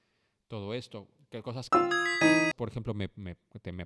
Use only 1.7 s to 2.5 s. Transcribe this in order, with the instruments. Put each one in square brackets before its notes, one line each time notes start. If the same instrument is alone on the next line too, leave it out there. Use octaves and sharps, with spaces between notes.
[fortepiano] F4 E6
[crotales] D#6 G#6
B6
[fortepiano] E3 D#4 [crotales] G#6 B6 D#7